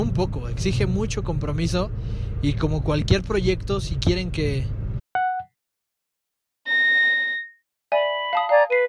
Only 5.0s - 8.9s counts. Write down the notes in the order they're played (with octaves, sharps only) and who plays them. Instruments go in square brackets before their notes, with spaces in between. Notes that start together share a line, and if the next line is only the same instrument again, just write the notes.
[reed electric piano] F#5
[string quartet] A#6
[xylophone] D5 E5 G#5 [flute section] B5
[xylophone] F5 A5 D#6
[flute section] D5 G#5 A#5 [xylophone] F5
[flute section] B4 [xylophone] C7 D#7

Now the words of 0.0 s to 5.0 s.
un poco, exige mucho compromiso y como cualquier proyecto, si quieren que,